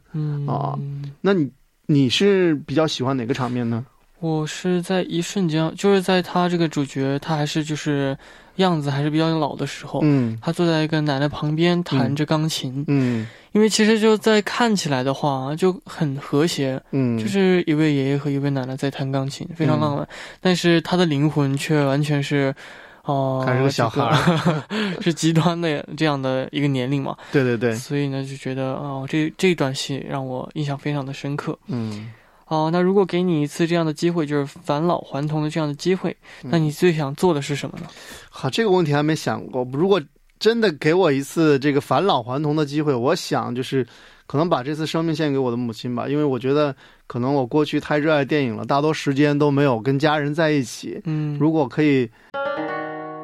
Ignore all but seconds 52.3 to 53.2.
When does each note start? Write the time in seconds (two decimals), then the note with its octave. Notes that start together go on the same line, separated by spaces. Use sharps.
52.34 C#4
52.45 D4
52.57 D#3
52.68 F#4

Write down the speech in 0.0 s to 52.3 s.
嗯啊那你你是比较喜欢哪个场面呢？我是在一瞬间，就是在他这个主角他还是就是样子还是比较老的时候，嗯。他坐在一个奶奶旁边弹着钢琴，嗯。因为其实就在看起来的话就很和谐，嗯，就是一位爷爷和一位奶奶在弹钢琴，非常浪嗯。漫，但是他的灵魂却完全是。哦、还是个小孩儿，是极端的这样的一个年龄嘛，对对对，所以呢就觉得哦，这这段戏让我印象非常的深刻。嗯。哦，那如果给你一次这样的机会，就是返老还童的这样的机会，嗯那你最想做的是什么呢？好，这个问题还没想过。如果真的给我一次这个返老还童的机会，我想就是可能把这次生命献给我的母亲吧，因为我觉得可能我过去太热爱电影了，大多时间都没有跟家人在一起。嗯，如果可以